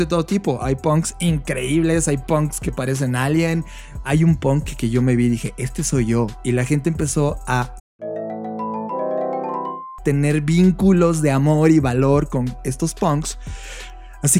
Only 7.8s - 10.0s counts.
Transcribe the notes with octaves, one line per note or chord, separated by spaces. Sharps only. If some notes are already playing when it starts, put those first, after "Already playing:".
A2 E3 A3 D#5
E5
F#5
F#5
B5
A5
E3 G3 C4 F#4 C5 B5
D#5
D#5
E5
F#5
G5
A5
C6
B5
C6